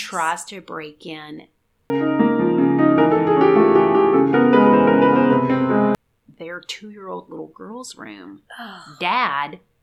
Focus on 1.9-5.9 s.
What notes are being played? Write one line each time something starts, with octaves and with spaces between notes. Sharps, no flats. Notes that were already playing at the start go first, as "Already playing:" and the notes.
Already playing: C#3 A#4
D#4
A#3
F3
C#3
D#4
E3 A#4
A4
E3
G#4
C#4 G4
A3 F4
E3 G4
E3 G4
C#3 A4
B3 A#4
G#3 B4
B4
E3 C5
A#4
C#3
B4
B3 C5
C3 B4
C4
G#3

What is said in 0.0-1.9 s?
tries to break in